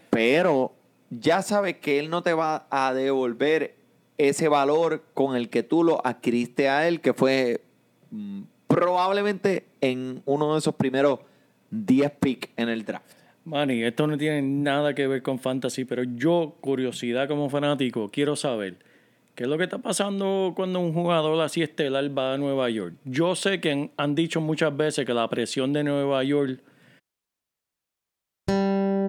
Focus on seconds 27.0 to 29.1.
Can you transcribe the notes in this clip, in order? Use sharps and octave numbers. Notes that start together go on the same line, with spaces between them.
G3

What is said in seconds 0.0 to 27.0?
pero ya sabes que él no te va a devolver ese valor con el que tú lo adquiriste a él, que fue mm, probablemente en uno de esos primeros 10 picks en el draft. Manny, esto no tiene nada que ver con fantasy, pero yo, curiosidad como fanático, quiero saber qué es lo que está pasando cuando un jugador así estelar va a Nueva York. Yo sé que han dicho muchas veces que la presión de Nueva York